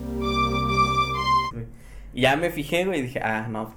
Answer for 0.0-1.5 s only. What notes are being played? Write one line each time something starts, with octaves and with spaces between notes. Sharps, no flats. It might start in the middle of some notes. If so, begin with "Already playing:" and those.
Already playing: C2 C3 G3 A#3
D6
D6
C6